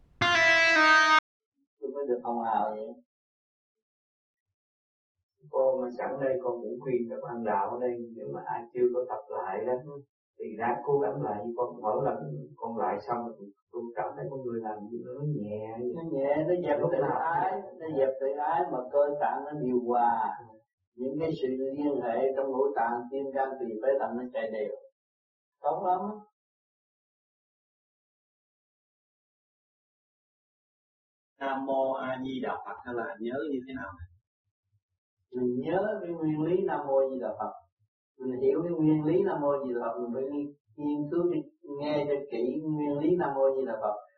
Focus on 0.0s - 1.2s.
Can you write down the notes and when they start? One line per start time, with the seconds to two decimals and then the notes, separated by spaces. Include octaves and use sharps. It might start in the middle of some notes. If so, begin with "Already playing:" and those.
0.22 F4
0.35 E4
0.76 D#4